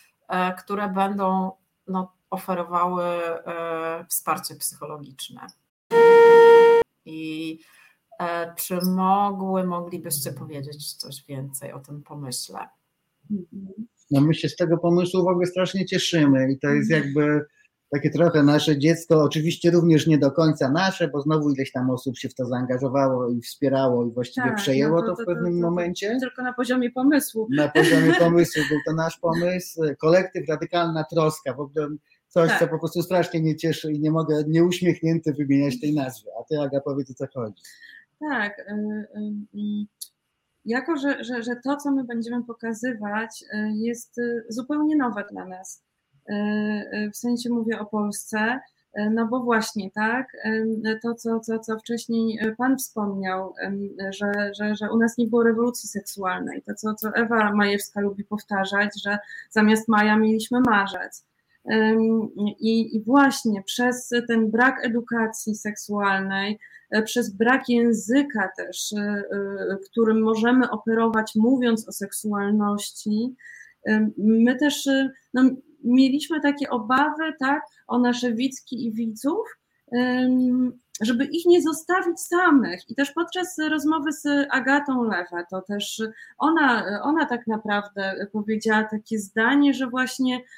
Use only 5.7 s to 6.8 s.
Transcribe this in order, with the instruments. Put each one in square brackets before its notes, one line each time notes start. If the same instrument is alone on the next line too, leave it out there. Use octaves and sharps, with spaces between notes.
[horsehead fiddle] A#4